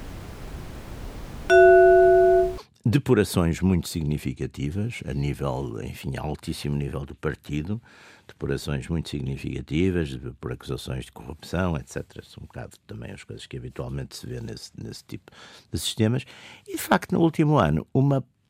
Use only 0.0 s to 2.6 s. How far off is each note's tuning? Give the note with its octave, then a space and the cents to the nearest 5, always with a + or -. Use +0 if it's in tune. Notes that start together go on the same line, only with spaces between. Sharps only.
F#4 +0 E5 +45